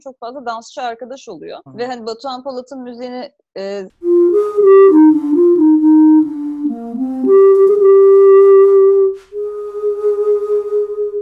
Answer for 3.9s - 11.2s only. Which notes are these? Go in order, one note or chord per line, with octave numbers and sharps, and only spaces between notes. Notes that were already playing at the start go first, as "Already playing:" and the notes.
F4
G#4
G4
D#4
D4
F4
D#4
D#4
D4
A#3
C4
G4
G4
G#4
G4
G#4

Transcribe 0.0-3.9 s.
çok fazla dansçı arkadaş oluyor. Hı. Ve hani Batuhan Polat'ın müziğini e,